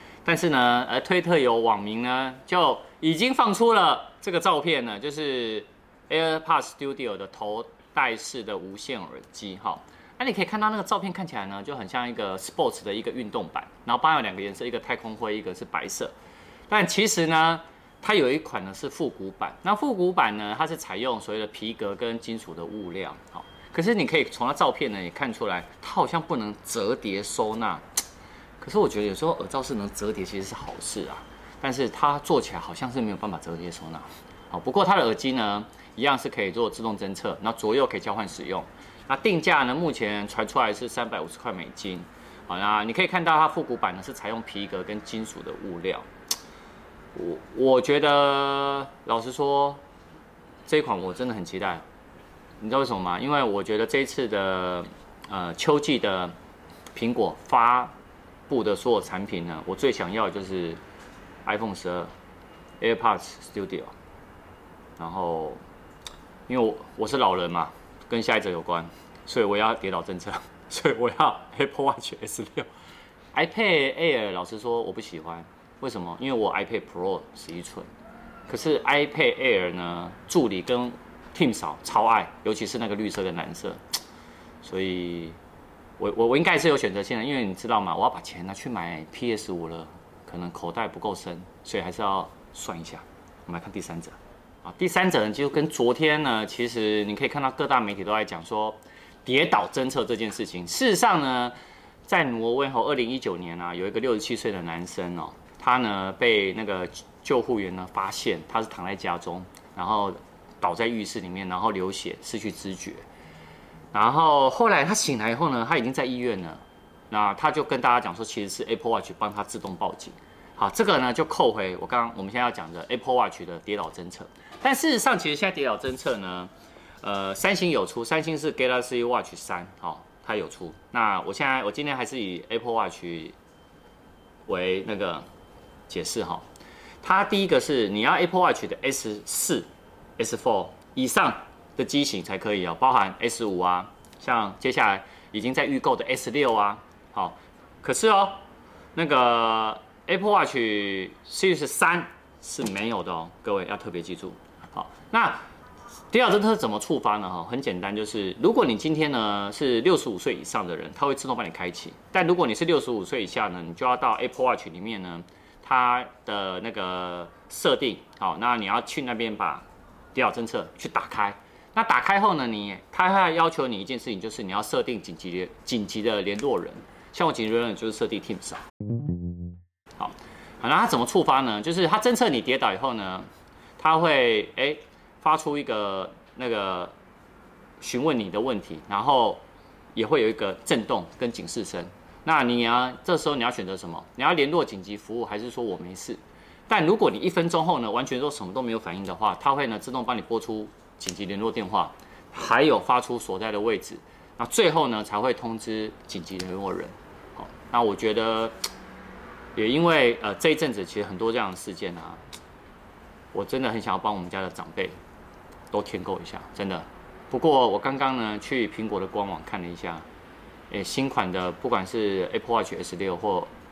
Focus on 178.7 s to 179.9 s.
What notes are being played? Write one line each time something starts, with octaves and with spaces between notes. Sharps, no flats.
G#2
A#2
D3
F2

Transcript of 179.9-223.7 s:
好，好，那它怎么触发呢？就是它侦测你跌倒以后呢，它会哎、发出一个那个询问你的问题，然后也会有一个震动跟警示声。那你啊，这时候你要选择什么？你要联络紧急服务，还是说我没事？但如果你一分钟后呢，完全说什么都没有反应的话，它会呢自动帮你拨出紧急联络电话。还有发出所在的位置，那最后呢才会通知紧急联络人。好，那我觉得也因为呃这一阵子其实很多这样的事件啊，我真的很想要帮我们家的长辈都添购一下，真的。不过我刚刚呢去苹果的官网看了一下，诶，新款的不管是 Apple Watch S 六或